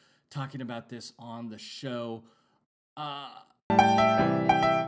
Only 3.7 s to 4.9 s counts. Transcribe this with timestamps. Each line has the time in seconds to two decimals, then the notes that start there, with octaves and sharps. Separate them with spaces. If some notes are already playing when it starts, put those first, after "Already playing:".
Already playing: A2 G3 A5
3.79 G5
3.98 E5
4.18 C3 E3 G3
4.49 G5
4.63 E5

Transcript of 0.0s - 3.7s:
talking about this on the show. Uh,